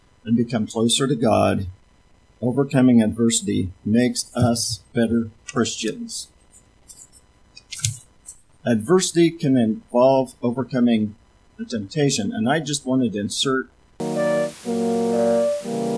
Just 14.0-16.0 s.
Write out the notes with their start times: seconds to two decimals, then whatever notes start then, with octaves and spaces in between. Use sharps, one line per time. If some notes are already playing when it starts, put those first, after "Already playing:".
Already playing: D#3 F#3 A#3
14.15 D5
14.64 A#2 F#3 A#3
15.14 D5
15.63 C#3 E3 G3 A#3